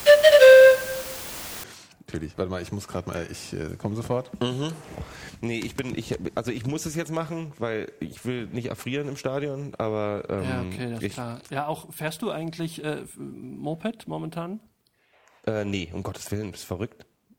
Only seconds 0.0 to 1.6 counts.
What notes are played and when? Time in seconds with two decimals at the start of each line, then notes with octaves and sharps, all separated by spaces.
0.06 D5
0.23 D#5
0.31 D5
0.40 C5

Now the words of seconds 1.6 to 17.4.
Natürlich. Warte mal, ich muss gerade mal, ich äh, komme sofort. Nee, ich bin, ich, also ich muss es jetzt machen, weil ich will nicht erfrieren im Stadion, aber ähm, Ja, okay, das ist ich, klar. Ja, auch fährst du eigentlich äh, Moped momentan? Äh, nee, um Gottes Willen, bist verrückt.